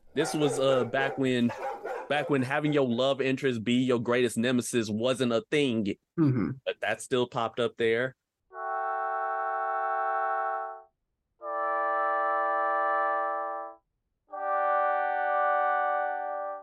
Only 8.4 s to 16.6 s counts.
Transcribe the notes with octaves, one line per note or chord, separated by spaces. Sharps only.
F#4 A4 E5 G5
E4 A4 D5 G5
D4 G4 D5 F#5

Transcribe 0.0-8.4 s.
This was uh back when back when having your love interest be your greatest nemesis wasn't a thing, Mhm. but that still popped up there.